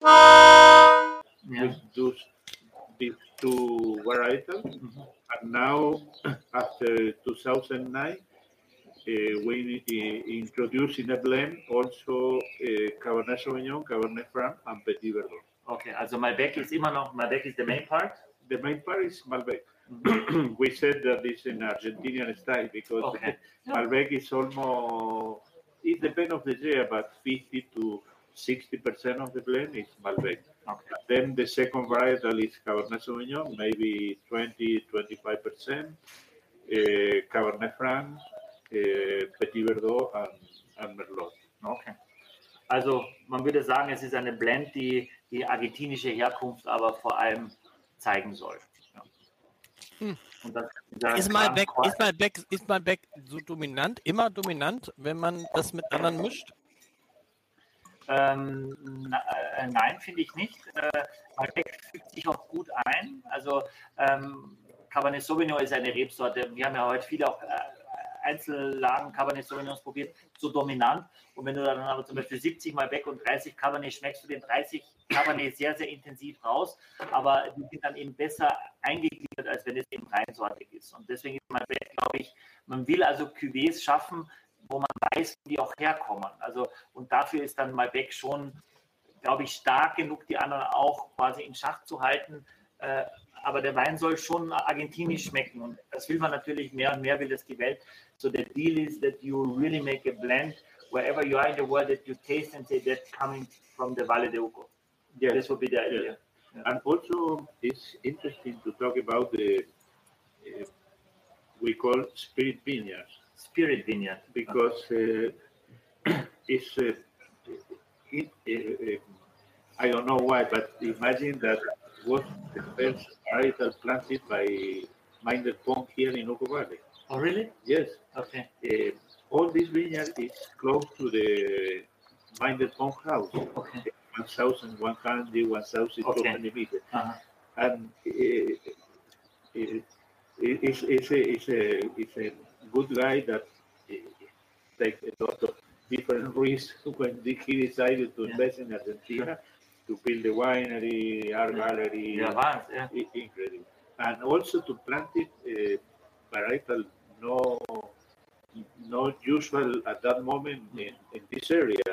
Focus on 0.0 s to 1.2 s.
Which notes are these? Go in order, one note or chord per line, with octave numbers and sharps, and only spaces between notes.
D#4 B4